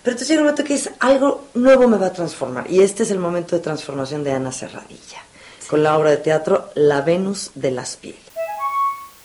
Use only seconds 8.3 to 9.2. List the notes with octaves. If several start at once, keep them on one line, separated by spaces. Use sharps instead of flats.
E5
G#5
C#6
C#6